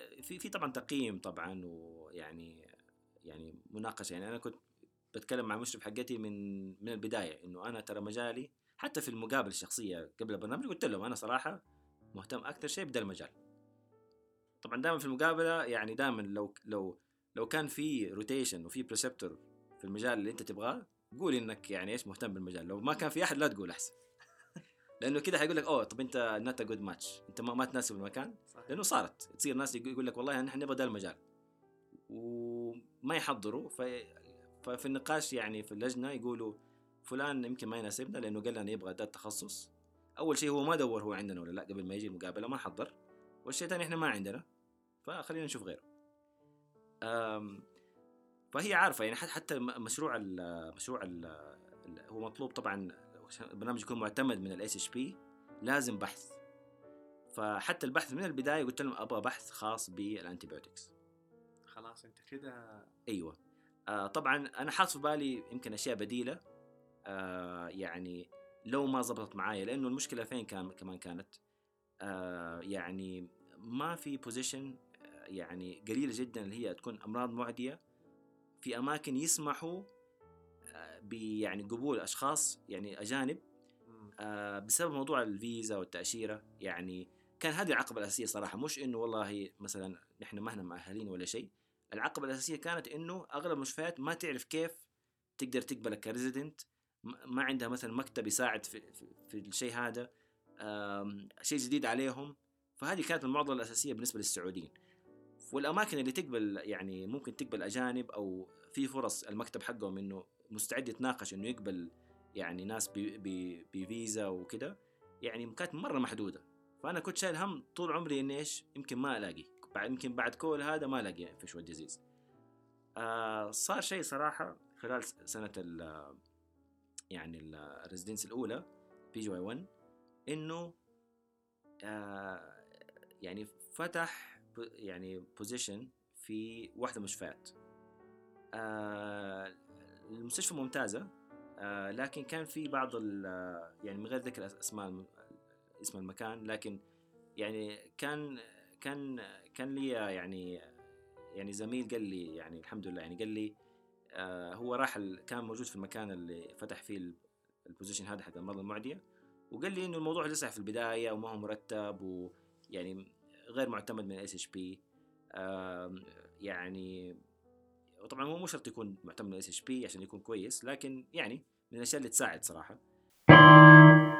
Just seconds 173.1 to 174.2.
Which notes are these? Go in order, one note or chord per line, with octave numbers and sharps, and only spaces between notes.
D#3 E4 D5 C6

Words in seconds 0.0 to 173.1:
في في طبعا تقييم طبعا ويعني يعني مناقشة. يعني أنا كنت بتكلم مع المشرف حقتي من من البداية إنه أنا ترى مجالي حتى في المقابله الشخصية قبل البرنامج قلت لهم أنا صراحة مهتم أكثر شيء بدا المجال. طبعا دائما في المقابلة يعني دائما لو لو لو كان في rotation وفي preceptor في المجال اللي أنت تبغاه قول إنك يعني إيش مهتم بالمجال. لو ما كان في أحد لا تقول أحسن. لأنه كده حيقول لك أوه طب أنت not good match أنت ما, ما تناسب المكان. صحيح لأنه صارت. تصير ناس يقول لك والله نحن نبغى ده المجال. وما يحضروا ف... ففي النقاش يعني في اللجنة يقولوا فلان يمكن ما يناسبنا لأنه قال لنا يبغى ده التخصص أول شيء هو ما دور هو عندنا ولا لا قبل ما يجي المقابلة ما حضر والشيء الثاني إحنا ما عندنا فخلينا نشوف غيره. فهي عارفة يعني حتى مشروع ال مشروع ال هو مطلوب طبعا البرنامج يكون معتمد من ال ASHP لازم بحث. فحتى البحث من البداية قلت لهم أبغى بحث خاص بال antibiotics خلاص أنت كده أيوه. آه طبعا أنا حاط في بالي يمكن أشياء بديلة. آه يعني لو ما زبطت معايا لأنه المشكلة فين كان كمان كانت؟ آه يعني ما في بوزيشن يعني قليلة جدا اللي هي تكون أمراض معدية في أماكن يسمحوا آه يعني قبول أشخاص يعني أجانب. آه، بسبب موضوع الفيزا والتأشيرة. يعني كان هذه العقبة الأساسية صراحة. مش إنه والله مثلا نحن ما إحنا مؤهلين ولا شيء. العقبة الأساسية كانت إنه أغلب المستشفيات ما تعرف كيف تقدر تقبلك ك resident ما عندها مثلا مكتب يساعد في, في, في الشيء هذا شيء جديد عليهم. فهذه كانت المعضلة الأساسية بالنسبة للسعوديين. والأماكن اللي تقبل يعني ممكن تقبل أجانب أو في فرص المكتب حقهم إنه مستعد يتناقش إنه يقبل يعني ناس بفيزا وكده يعني كانت مرة محدودة. فأنا كنت شايل هم طول عمري إني إيش؟ يمكن ما ألاقي. بعد يمكن بعد كل هذا ما ألاقي في infectious disease آه صار شيء صراحة خلال سنة يعني ال residency الأولى PGY 1 إنه آه يعني فتح يعني position في واحدة من المستشفيات آه، المستشفى ممتازة آه، لكن كان في بعض يعني من غير ذكر أسماء اسم المكان لكن يعني كان كان كان لي يعني يعني زميل قال لي يعني الحمد لله يعني قال لي هو راح كان موجود في المكان اللي فتح فيه ال- ال position هذا حق الامراض المعدية وقال لي إنه الموضوع لسه في البداية وما هو مرتب ويعني غير معتمد من ال ASHP يعني وطبعا هو مو شرط يكون معتمد من ال ASHP عشان يكون كويس لكن يعني من الأشياء اللي تساعد صراحة.